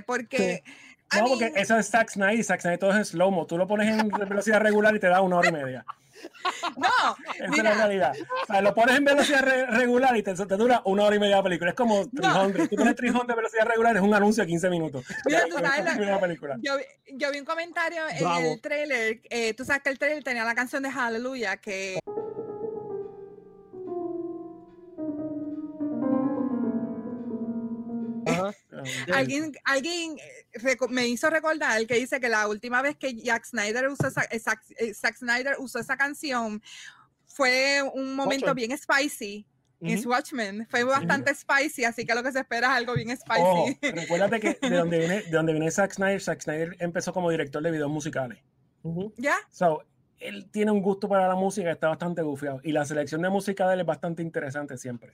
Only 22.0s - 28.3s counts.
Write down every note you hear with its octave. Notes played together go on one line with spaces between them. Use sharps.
G#4
A4
A4
G#4
A4
G#4
G4
F#4
F4
E4
D#4
D4
D#4
D4
A#3
C4
C4
C#4
B3
A#3
A3
B3
A#3
A3
A#3
A#3
A3